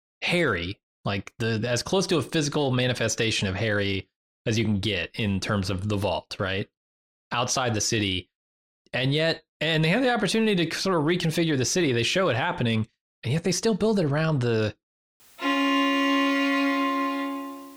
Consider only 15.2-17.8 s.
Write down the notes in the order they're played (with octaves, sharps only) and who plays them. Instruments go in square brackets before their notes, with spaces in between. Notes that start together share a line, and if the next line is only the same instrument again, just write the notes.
[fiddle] C#4 F4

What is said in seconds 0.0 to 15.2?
Hari, like the as close to a physical manifestation of Hari as you can get in terms of the vault, right? Outside the city. And yet, and they have the opportunity to sort of reconfigure the city. They show it happening, and yet they still build it around the